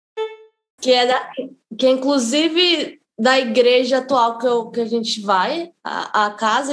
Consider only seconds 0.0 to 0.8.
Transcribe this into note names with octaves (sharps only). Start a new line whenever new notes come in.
A4